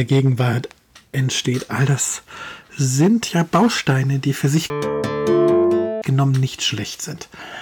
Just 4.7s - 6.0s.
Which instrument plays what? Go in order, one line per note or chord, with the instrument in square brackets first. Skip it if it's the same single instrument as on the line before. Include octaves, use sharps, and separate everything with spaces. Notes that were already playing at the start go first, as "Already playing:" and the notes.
Already playing: [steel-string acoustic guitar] D3
D2
D3
[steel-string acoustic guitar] A3 [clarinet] F4
[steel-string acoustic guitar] G2
A3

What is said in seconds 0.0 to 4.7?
Gegenwart entsteht. All das sind ja Bausteine, die für sich